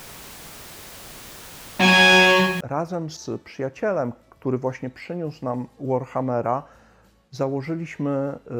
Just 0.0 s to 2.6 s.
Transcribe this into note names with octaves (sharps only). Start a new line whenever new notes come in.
F#3 F#4 G#5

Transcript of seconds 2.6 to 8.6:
Razem z przyjacielem, który właśnie przyniósł nam Warhammera, założyliśmy